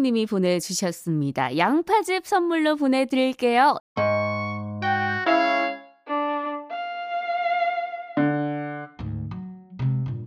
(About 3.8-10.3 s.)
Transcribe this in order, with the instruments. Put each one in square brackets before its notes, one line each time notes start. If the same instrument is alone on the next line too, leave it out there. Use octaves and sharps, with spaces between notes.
[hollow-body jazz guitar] G#2 [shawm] C#6
[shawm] F#4 [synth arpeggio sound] G5
[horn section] G#3 C#4 F5 [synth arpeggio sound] E4 [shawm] C#5
[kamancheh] D4
F5
[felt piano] D3
[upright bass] D2 G#2
F#3
C3 G#3
G2 A#2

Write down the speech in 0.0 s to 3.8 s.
님이 보내주셨습니다. 양파즙 선물로 보내드릴게요.